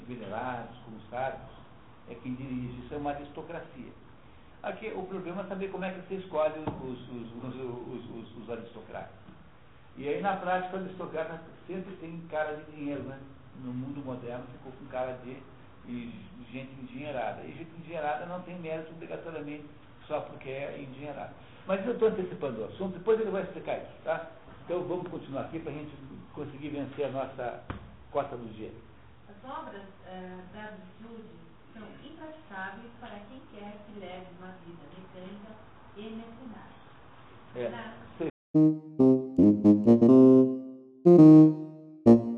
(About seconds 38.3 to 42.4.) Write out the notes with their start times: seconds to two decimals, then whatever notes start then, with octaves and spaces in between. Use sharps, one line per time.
38.55 D#3
38.99 C3
39.38 F2
39.43 G#2
39.65 G#2
39.86 A#2
40.01 A#2
40.08 C3
41.06 F3
41.18 D#3
42.06 A#2